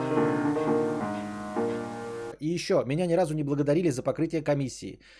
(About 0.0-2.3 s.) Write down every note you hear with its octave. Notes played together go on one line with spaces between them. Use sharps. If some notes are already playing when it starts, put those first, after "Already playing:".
Already playing: C3 D#3
D#3
A#2 D3
D3
D#3
A#2 D3
G#2
G2 A#2